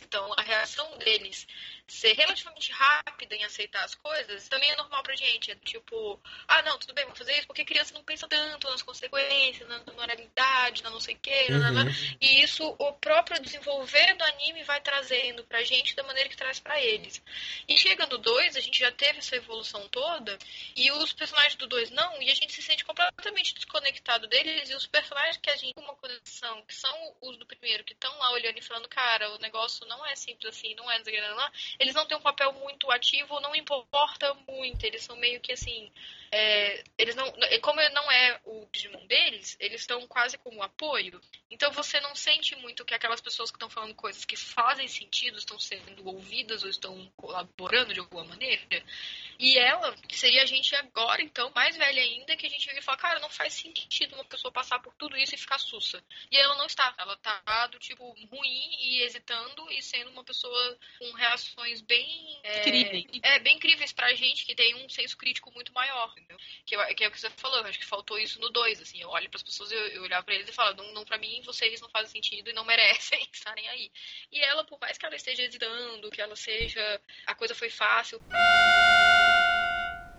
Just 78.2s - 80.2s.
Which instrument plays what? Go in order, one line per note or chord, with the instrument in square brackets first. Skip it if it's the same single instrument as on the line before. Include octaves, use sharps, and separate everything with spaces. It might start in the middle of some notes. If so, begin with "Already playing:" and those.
[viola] F5 F#5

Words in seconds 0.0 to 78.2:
Então a reação deles ser relativamente rápida em aceitar as coisas também é normal pra gente. É tipo, ah não, tudo bem, vou fazer isso, porque criança não pensa tanto nas consequências, na moralidade, na não sei o que, Uhum. e isso o próprio desenvolver do anime vai trazendo pra gente da maneira que traz pra eles. E chega no 2, a gente já teve essa evolução toda, e os personagens do 2 não, e a gente se sente completamente desconectado deles, e os personagens que a gente tem uma conexão, que são os do primeiro, que estão lá olhando e falando, cara, o negócio não é simples assim, não é, não, eles não têm um papel muito ativo, não importa muito, eles são meio que assim, é, eles não, como não é o Digimon deles, eles estão quase como apoio, então você não sente muito que aquelas pessoas que estão falando coisas que fazem sentido estão sendo ouvidas ou estão colaborando de alguma maneira. E ela, que seria a gente agora, então, mais velha ainda, que a gente vira e fala, cara, não faz sentido uma pessoa passar por tudo isso e ficar sussa. E ela não está. Ela tá do tipo ruim e hesitando e sendo uma pessoa com reações bem. É, Incríveis. É, bem incríveis pra gente que tem um senso crítico muito maior, entendeu? Que, eu- que é o que você falou, eu acho que faltou isso no 2, assim, eu olho pras pessoas, eu, eu olhar pra eles e falo, não, não pra mim, vocês não fazem sentido e não merecem estarem aí. E ela, por mais que ela esteja hesitando, que ela seja, a coisa foi fácil